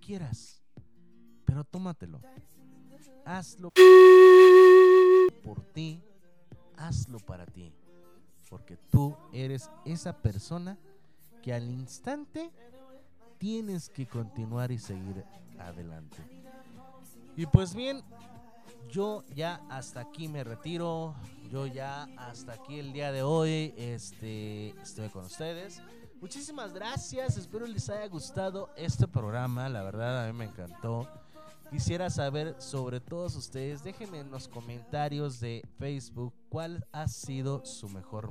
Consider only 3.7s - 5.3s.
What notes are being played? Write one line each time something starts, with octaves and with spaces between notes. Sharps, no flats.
F#4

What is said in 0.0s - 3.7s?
quieras. Pero tómatelo. Hazlo